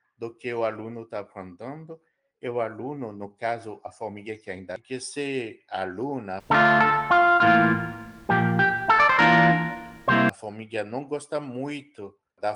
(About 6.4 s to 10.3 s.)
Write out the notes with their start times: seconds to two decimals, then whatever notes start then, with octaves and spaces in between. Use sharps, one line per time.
6.50 D3 A3 D4 F4 A4
6.81 A4
7.11 F4
7.40 A2 E3 A#3 F4
8.29 A#2 F3 A#3 G4
8.59 G4
8.89 A4
9.00 D5
9.09 C5
9.19 E3 A#3 D4 F4 A#4
10.08 C3 G3 A#3 E4 C5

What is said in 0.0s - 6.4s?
do que o aluno está aprendendo e o aluno, no caso, a formiga que ainda que se aluna,